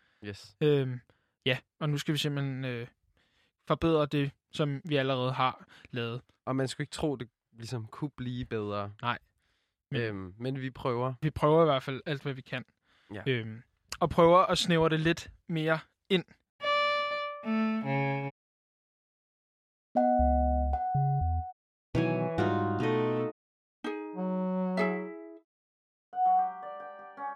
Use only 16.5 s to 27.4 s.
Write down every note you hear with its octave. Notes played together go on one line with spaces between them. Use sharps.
D5
A3
C#3
B3 D#5 F#5
C#2
F#5
C#3
E2
B2 D#3 E3 F#3 C#5 G#5
G#2 G3 D#4 F4 F#4
B2 A3 D#4 A4 D#5
D#4 G#4
F#3
E4 G#4 E5
F#5
F#3
G4
D5
G5
G4
C#4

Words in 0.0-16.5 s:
Yes. Øhm, ja, og nu skal vi simpelthen øh, forbedre det, som vi allerede har lavet. Og man skulle ikke tro, det ligesom kunne blive bedre. Nej. Men- Øhm, men vi prøver. Vi prøver i hvert fald alt, hvad vi kan. Ja. Øhm, og prøver at snævre det lidt mere ind.